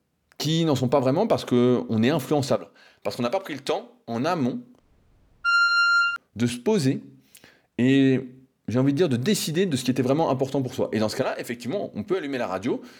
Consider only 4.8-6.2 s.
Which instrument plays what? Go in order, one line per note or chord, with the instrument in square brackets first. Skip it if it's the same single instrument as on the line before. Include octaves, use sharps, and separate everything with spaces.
[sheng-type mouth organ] F6